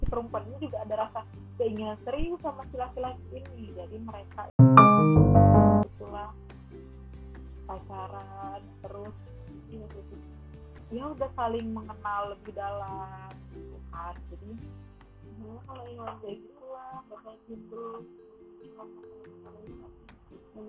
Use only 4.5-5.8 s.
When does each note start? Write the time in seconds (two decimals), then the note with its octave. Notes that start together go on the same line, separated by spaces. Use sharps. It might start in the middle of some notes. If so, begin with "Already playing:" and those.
4.59 C3
4.77 G#3 D6
4.97 D#3
5.16 G1
5.35 G2
5.54 G#3